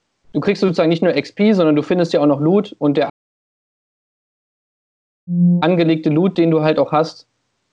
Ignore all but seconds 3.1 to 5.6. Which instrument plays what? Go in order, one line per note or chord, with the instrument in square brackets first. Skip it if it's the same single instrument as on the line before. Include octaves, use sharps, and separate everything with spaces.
[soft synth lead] F3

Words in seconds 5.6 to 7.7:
angelegte Loot, den du halt auch hast,